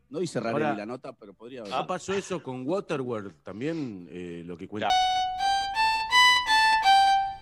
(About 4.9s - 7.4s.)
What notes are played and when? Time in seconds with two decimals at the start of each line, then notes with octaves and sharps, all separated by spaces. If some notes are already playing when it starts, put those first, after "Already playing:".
Already playing: F#5
5.39 G5
5.75 A5
6.11 B5
6.48 A5
6.84 G5